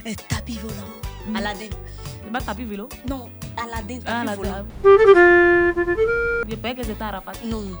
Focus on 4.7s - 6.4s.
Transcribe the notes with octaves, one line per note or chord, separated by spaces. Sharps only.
G4
A4
G4
F4
F4
F4
A4
A#4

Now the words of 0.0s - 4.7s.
tapis volant. Aladdin. C'est pas tapis vélo? Non, Aladdin, tapis Ah, là, volant.